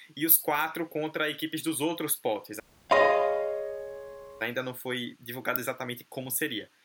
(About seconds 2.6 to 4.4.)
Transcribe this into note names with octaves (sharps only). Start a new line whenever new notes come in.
G#4 C#5 D#5 F5 C6